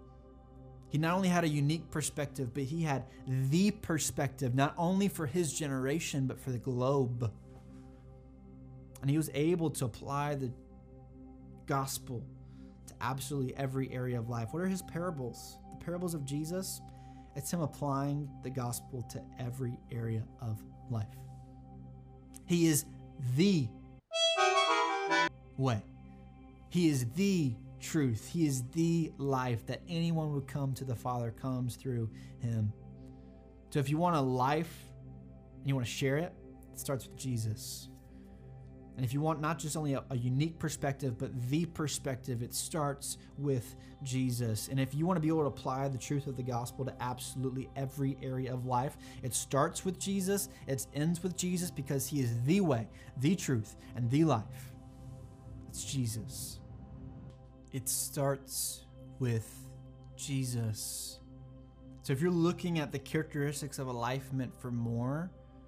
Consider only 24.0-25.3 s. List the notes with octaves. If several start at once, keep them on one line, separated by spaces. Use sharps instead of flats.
E5
F#4 G4 D#5
E5 C#6
E4 G#4 A#4
G4
E3 D4 E4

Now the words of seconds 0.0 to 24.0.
He not only had a unique perspective, but he had the perspective, not only for his generation, but for the globe. And he was able to apply the gospel to absolutely every area of life. What are his parables? The parables of Jesus? It's Him applying the gospel to every area of life. He is the